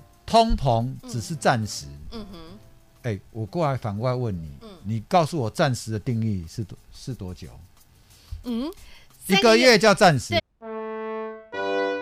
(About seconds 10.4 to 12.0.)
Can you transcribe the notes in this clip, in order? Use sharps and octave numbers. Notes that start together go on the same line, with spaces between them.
A3
G2 B4